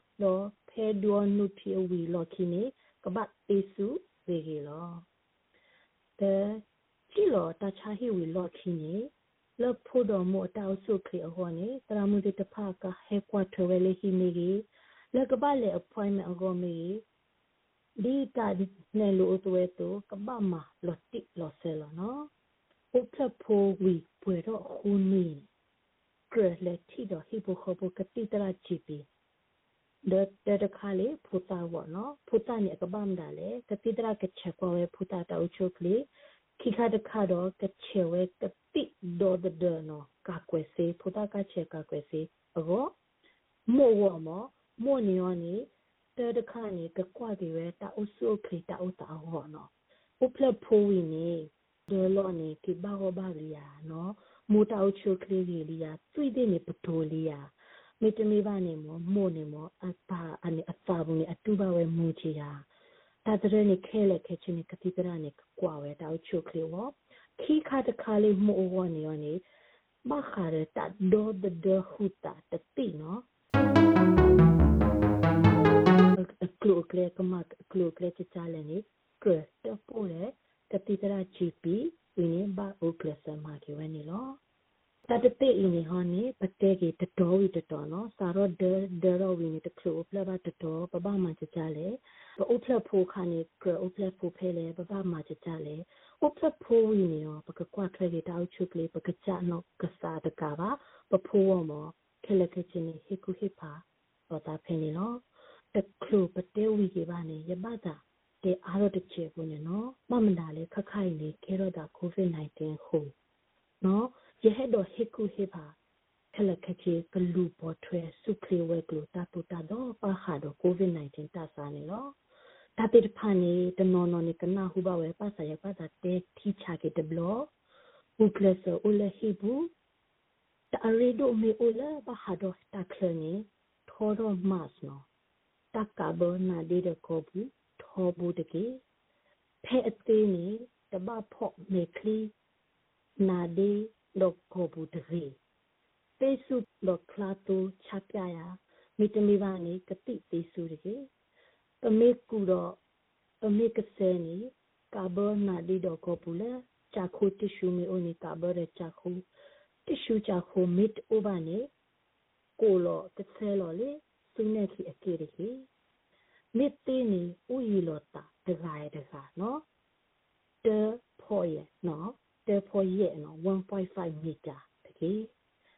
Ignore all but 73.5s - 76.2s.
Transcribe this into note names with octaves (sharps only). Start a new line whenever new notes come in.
G#2 C#4
G#2 E4
F#3 E4
D2 F#4
E3
D2
G#2
G#2
E3
G#2 A4
G#2 G#4
F#3 F#4
G#4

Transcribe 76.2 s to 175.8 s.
အကလုကလေကမကလုကလေချချလည်းနေကရတပိုးလေကတိတရချီပီဝင်းဘာအိုကလစမာကေဝနေလောတတတေအင်းဟောနေပတေကေတတော်ဝီတတော်နော်စာရောဒဒရောဝီနေတခလို့ပလဘတတော်ပပမချချလေပဥပလဖိုခါနေကဥပလဖိုဖဲလေပပမချချလေဥပလဖိုဝီနေရောပကကွာထွဲကေတောက်ချုပ်လေပကကြနော်ကစားတကပါပဖိုးဝမောခဲလကချင်းဟေကုဟေပါတော့တာဖဲနေနော်တခလို့ပတေဝီကေပါနေယဘတာ တဲ့အားတော့တစ်ချက်ကိုနော်မမလာလေခခိုင်နေခဲတော့တာကိုဗစ် -19 ဟို နော်ယဟက်တော့ဟေကုဟေပါ ခလခချေကလူပေါ်ထွဲစုခလဝဲကလူတာတူတာတော့ပါခါတော့ covid-19 တဆာနေလို့ တာတိတဖာနေတနော်နော်နေကနာဟုဘဝဲပါဆာရပါတာတဲထိချကေတဘလောဥကလဆူလဟိဘူးတာရီဒိုမေအိုလာပါဟာတော့တာခလနေထောတော့မတ်နော်တက်ကဘနာဒီရကိုဘူးထောဘူးတကေဖဲအသေးနေတဘဖော့မေခလီနာဒီလောကိုဘူးတကေပေစုလောကလာတူချပြရာမိတမီပါနေကတိသေးစုတကေပမေကူတော့ပမေကစဲနေကာဘနာဒီတော့ကိုဘူးလေ ချာခိုတ िश ူမီအိုနီကာဘရချာခို တ िश ူချာခိုမစ်အိုဘာနေ ကိုလောတဆဲလောလေစင်းနေခီအကေရခေမစ်သေးနေဥယီလောတာတဂါရတဂါနော်တေဖို့ရနော်တေဖို့ရနော် 1.5မီတာတကေ